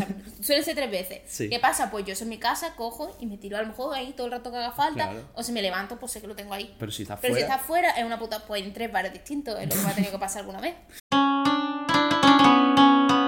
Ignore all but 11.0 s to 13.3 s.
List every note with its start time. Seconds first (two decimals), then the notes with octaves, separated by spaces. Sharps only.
11.12 C#4
11.45 D4
11.89 E4
11.94 D4
12.11 E4
12.23 C#4 D4
12.39 C#4
12.44 B3
12.77 C#4
13.09 B3